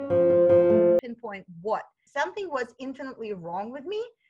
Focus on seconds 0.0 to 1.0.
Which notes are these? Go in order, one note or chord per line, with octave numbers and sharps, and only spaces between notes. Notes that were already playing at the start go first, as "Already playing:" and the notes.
Already playing: C#4
F3
F4
F3
A3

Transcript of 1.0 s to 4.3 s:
pinpoint what. Something was infinitely wrong with me.